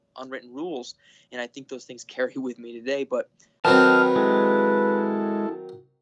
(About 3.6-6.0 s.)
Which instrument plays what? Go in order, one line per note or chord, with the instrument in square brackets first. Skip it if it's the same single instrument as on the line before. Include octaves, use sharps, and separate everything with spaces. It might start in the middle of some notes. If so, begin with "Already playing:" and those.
[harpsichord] D#3 F#3 C4 [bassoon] B4 [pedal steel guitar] C5 A5 [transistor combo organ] D#5 F6
[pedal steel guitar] G#3 [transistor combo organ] E4 A4